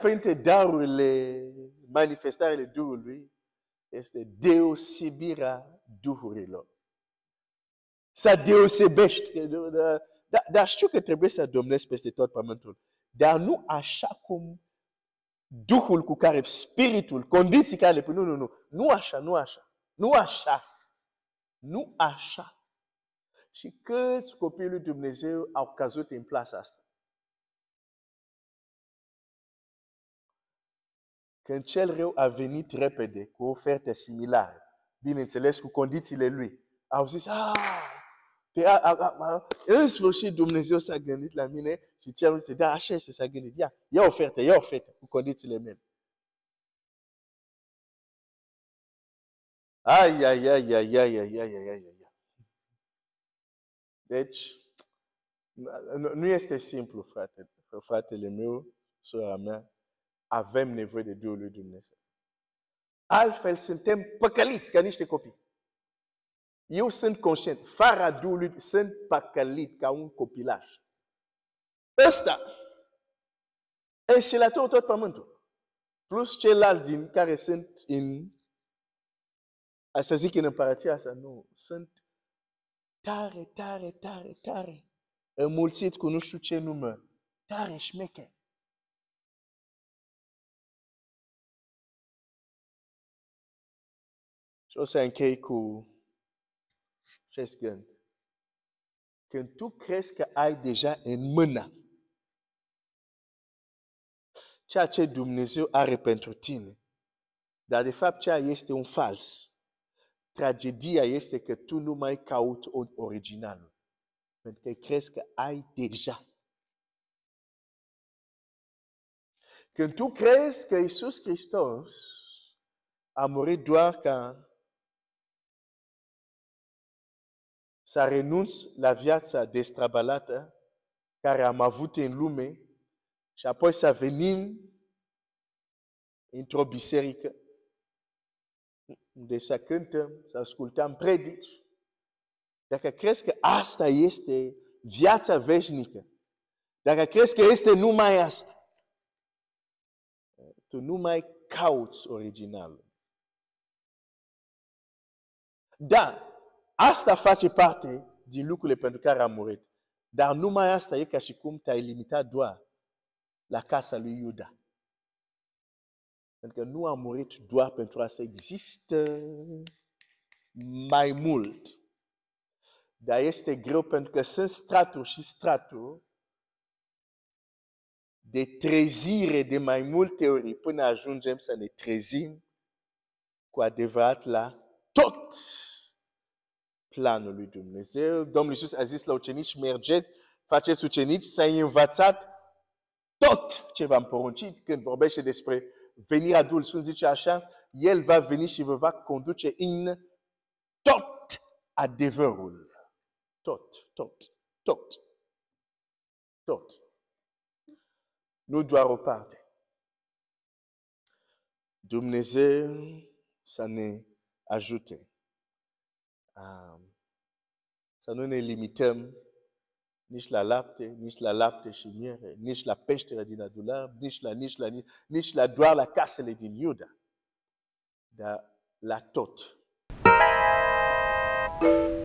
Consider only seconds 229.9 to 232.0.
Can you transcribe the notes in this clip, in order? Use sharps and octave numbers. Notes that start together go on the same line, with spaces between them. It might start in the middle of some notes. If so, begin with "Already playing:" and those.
A#4 C5 D#5 E6
E5 G#5 B5
E4 A4 B4 D5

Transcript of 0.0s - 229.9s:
printre darurile, manifestările Duhului, este deosebirea Duhurilor. Să deosebești. Dar, dar știu că trebuie să domnesc peste tot pământul. Dar nu așa cum Duhul cu care, spiritul, condiții care le pun. Nu, nu, nu. Nu așa, nu așa. Nu așa. Nu așa. Și câți copiii lui Dumnezeu au căzut în plasa asta? Când cel rău a venit repede cu oferte similare, bineînțeles cu condițiile lui, au zis, ah, sfârșit Dumnezeu s-a gândit la mine și cel zice, da, așa este, s-a gândit, ia, ia ofertă, ia ofertă cu condițiile mele. Ai, ai, ai, ai, ai, ai, ai, ai, ai, ai. Deci, nu este simplu, frate, fratele meu, sora mea, avem nevoie de Duhul lui Dumnezeu. Altfel suntem păcăliți ca niște copii. Eu sunt conștient, fără Duhului sunt păcălit ca un copilaj. Ăsta, înșelător tot pământul. Plus ceilalți din care sunt în, să zic în împărăția asta, nu, sunt tare, tare, tare, tare, înmulțit cu nu știu ce nume, tare șmeche. Și o să închei cu acest gând. Când tu crezi că ai deja în mână ceea ce Dumnezeu are pentru tine, dar de fapt ceea este un fals. Tragedia este că tu nu mai cauți originalul. Pentru că crezi că ai deja Când tu crezi că Iisus Hristos a murit doar ca să renunț la viața destrabalată care am avut în lume și apoi să venim într-o biserică unde să cântăm, să ascultăm predici. Dacă crezi că asta este viața veșnică, dacă crezi că este numai asta, tu nu mai cauți originalul. Da, asta face parte din lucrurile pentru care am murit. Dar numai asta e ca și cum te-ai limitat doar la casa lui Iuda. Pentru că nu a murit doar pentru a să există mai mult. Dar este greu pentru că sunt straturi și straturi de trezire de mai multe ori până ajungem să ne trezim cu adevărat la tot planul lui Dumnezeu. Domnul Iisus a zis la ucenici, mergeți, faceți ucenici, s-a învățat tot ce v-am poruncit când vorbește despre venirea Duhului Sfânt, zice așa, El va veni și vă va conduce în tot adevărul. Tot, tot, tot, tot. Nu doar o parte. Dumnezeu să ne ajute să nu ne limităm nici la lapte, nici la lapte și miere, nici la peștera din adulab, nici la, nici la, nici la doar la casele din Iuda, dar la tot